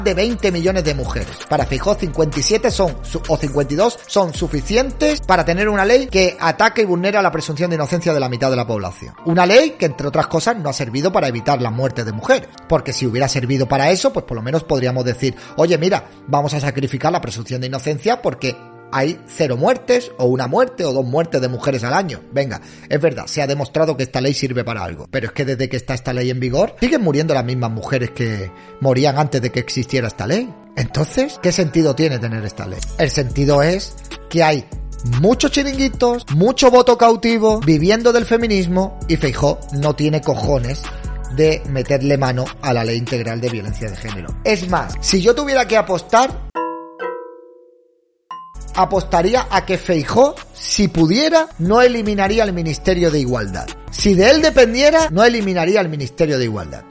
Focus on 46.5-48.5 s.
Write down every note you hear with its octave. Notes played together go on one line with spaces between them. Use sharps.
E4 B4 D#5 B5 C6
F4 F#4 A#4 B4 C#5
C6